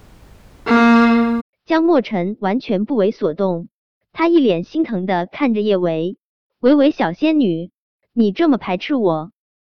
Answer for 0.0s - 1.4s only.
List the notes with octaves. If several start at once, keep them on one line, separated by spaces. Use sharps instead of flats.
A#3